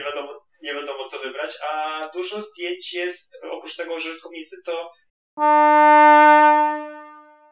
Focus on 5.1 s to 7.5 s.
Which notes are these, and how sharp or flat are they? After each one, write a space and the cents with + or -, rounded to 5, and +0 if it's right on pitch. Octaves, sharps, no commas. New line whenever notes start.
D4 +40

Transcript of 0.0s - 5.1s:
nie, wiadomo, nie wiadomo co wybrać, a dużo zdjęć jest, oprócz tego użytkownicy, to